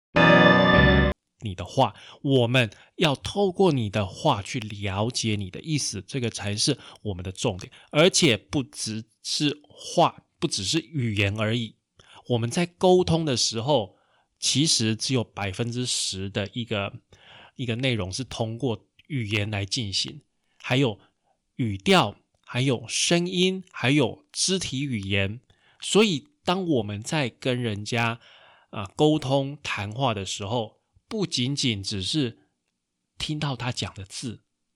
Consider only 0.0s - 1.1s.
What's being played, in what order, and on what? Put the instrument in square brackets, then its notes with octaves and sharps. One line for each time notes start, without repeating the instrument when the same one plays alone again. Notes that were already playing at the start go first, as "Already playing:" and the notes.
[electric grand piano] F#2 [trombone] B2 [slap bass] E3 [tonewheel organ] D5 A6
[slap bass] C#2 G2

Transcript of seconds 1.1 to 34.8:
你的话，我们要透过你的话去了解你的意思，这个才是我们的重点。而且不只是话，不只是语言而已。我们在沟通的时候，其实只有百分之十的一个。一个内容是通过语言来进行，还有语调，还有声音，还有肢体语言。所以，当我们在跟人家啊沟通谈话的时候，不仅仅只是听到他讲的字，